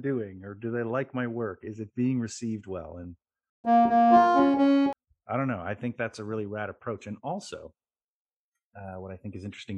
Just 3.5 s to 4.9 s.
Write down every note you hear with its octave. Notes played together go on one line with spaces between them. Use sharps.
A#3
A#3
F4
C#4
C#4